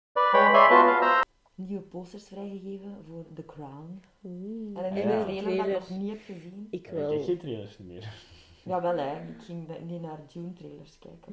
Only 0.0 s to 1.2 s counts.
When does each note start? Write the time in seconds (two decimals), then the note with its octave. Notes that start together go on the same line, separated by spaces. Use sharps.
0.16 B4 D5
0.34 G#3 B4 C#5 G5 B5
0.54 C#5 D5 E5 G#5 B5 C6
0.70 B3 F4 F#4 B4 A5
0.87 F5
1.02 C5 A#5 E6